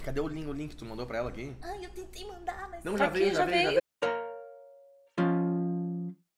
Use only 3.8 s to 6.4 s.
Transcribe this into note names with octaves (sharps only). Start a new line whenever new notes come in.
A#4 C#5 F5 A#5
F3 C#4 F4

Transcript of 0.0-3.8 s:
Cadê o link? O link que tu mandou pra ela aqui? Ai, eu tentei mandar, mas. Não, Tá já, aqui, veio, já, já veio, já veio.